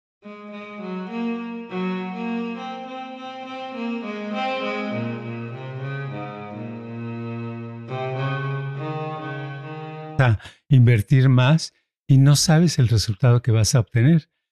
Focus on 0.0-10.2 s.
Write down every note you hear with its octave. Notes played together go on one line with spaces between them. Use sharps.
G#3
G#3
F#3
A#3
F#3
A#3
C4
C4
C4
C4
A#3
G#3
C4
G#3
A#2
A#2
C3
C#3
G#2
A#2
C3
C#3
D#3
C#3
D#3